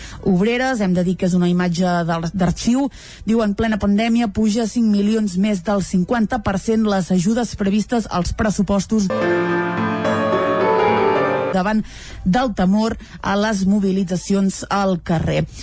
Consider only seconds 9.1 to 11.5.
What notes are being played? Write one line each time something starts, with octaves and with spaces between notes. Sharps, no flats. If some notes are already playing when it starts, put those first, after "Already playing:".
Already playing: A2 C5 D5
F3
F3
A2
A2 C#5 D#5
F#3 C#5 D#5
F#3 A4 B4
G#4 A#4
A2
G4 A4
C#3 C5 D5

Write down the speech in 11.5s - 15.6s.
davant del temor a les mobilitzacions al carrer.